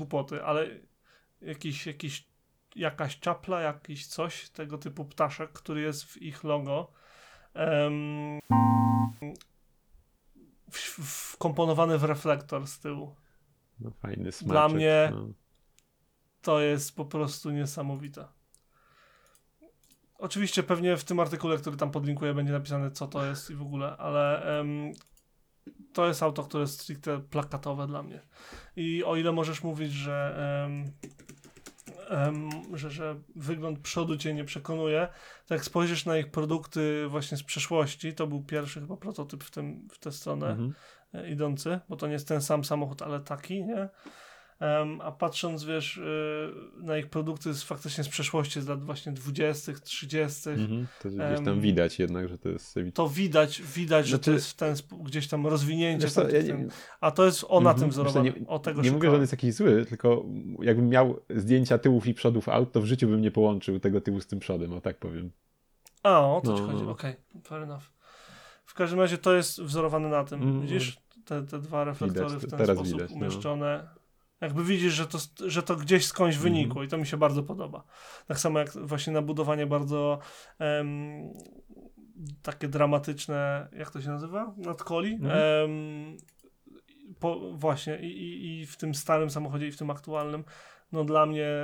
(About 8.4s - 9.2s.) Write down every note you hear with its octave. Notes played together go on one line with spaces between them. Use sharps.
A2 A#3 C4 G5 A#5 C6